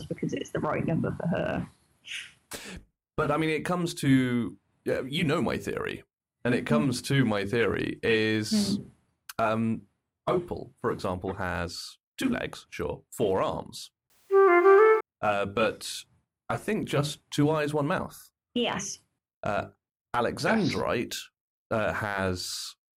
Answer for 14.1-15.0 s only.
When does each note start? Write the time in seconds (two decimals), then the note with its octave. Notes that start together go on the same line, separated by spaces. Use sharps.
14.31 G4
14.48 F4
14.63 G4
14.79 A4